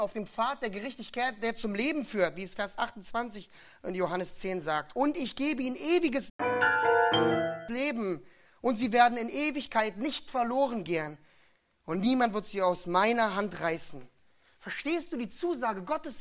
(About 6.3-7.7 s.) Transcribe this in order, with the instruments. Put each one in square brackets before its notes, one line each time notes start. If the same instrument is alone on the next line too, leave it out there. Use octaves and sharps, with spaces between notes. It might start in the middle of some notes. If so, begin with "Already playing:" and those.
[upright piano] A1 B4 D7
A5 F6 F#6 G#6 A6 F7
A#4 B4 F5 A5
A#2 E3 G5 G7
E5